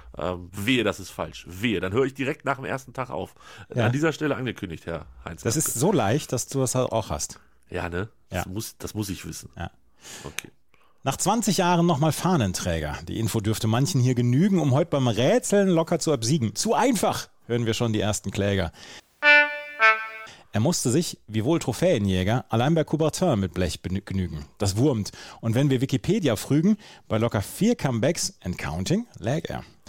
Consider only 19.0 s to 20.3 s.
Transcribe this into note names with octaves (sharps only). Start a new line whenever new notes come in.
D4
A3